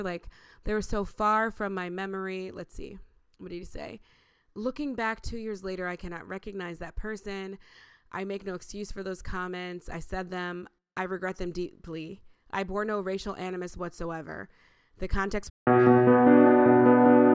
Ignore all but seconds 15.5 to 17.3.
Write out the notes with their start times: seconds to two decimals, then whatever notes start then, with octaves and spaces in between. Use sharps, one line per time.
15.67 B2
15.87 B2
16.07 B3
16.27 D4
16.46 D4
16.66 B2
16.86 B3
17.05 D4